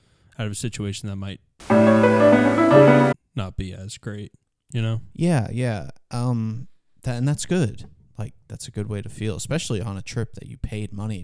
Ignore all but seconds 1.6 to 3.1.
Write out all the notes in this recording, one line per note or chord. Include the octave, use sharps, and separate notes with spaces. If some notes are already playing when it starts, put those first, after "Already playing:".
A2 G3
C#5
B4
D4
B3
C#4
E4
C#3 G3 D4
B3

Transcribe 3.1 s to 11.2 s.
not be as great, you know. Yeah, yeah. Um that and that's good. Like that's a good way to feel, especially on a trip that you paid money